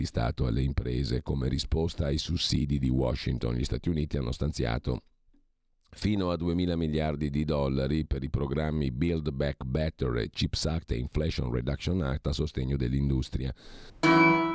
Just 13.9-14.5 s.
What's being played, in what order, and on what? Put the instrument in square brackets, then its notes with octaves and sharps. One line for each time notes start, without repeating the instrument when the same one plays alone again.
[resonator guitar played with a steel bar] F#2 E3 E4